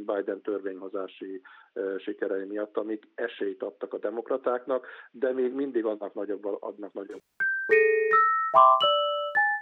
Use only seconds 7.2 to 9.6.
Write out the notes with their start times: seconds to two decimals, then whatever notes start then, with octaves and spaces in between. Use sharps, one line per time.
7.40 G6
7.69 G#4 A4 A#6 C#7 D#7
8.11 E6 A#6
8.54 E5 G5 B5 C6 D6
8.81 D5 E6 F#7
9.35 G#5 A6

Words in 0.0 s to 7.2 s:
Biden törvényhozási e, sikerei miatt, amik esélyt adtak a demokratáknak, de még mindig annak nagyobb, adnak nagyobb